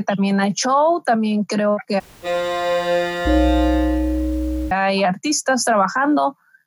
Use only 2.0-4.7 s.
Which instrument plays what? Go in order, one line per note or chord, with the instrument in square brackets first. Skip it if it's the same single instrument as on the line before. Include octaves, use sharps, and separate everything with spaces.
[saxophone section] F3
[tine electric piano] B1 D#4 C#5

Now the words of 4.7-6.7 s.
hay artistas trabajando,